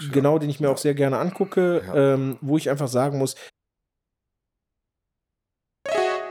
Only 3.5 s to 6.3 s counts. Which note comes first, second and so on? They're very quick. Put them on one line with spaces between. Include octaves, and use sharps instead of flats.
C#5 D#5 E5 G#4 F#4